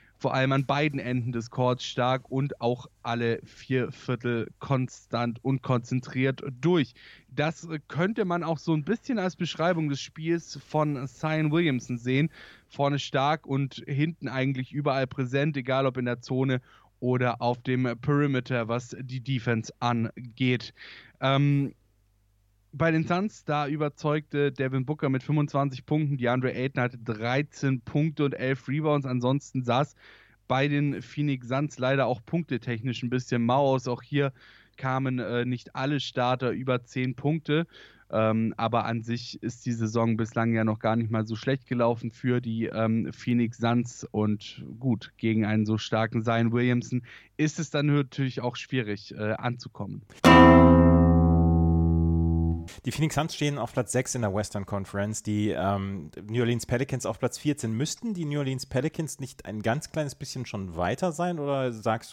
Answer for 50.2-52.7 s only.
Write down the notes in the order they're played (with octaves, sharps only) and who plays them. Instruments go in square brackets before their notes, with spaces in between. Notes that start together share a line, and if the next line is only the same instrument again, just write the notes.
[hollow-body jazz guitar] E2 C4 E4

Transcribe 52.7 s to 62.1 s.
Die Phoenix Suns stehen auf Platz 6 in der Western Conference. Die ähm, New Orleans Pelicans auf Platz 14. Müssten die New Orleans Pelicans nicht ein ganz kleines bisschen schon weiter sein oder sagst